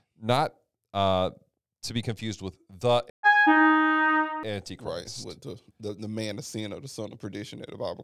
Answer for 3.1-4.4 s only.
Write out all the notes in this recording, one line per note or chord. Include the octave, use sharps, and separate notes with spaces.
G#5
D#4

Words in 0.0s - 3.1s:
not uh, to be confused with the Right.